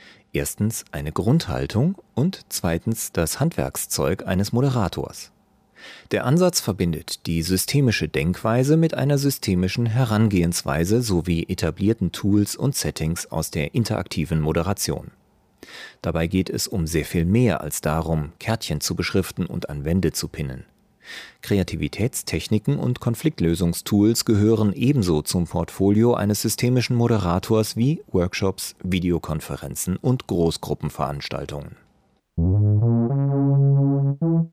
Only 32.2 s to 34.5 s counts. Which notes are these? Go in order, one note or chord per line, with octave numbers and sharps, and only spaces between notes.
E2
F#2
G#2
A#2
C#3
E3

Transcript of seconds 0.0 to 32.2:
Erstens eine Grundhaltung und zweitens das Handwerkszeug eines Moderators. Der Ansatz verbindet die systemische Denkweise mit einer systemischen Herangehensweise sowie etablierten Tools und Settings aus der interaktiven Moderation. Dabei geht es um sehr viel mehr als darum, Kärtchen zu beschriften und an Wände zu pinnen. Kreativitätstechniken und Konfliktlösungstools gehören ebenso zum Portfolio eines systemischen Moderators wie Workshops, Videokonferenzen und Großgruppenveranstaltungen.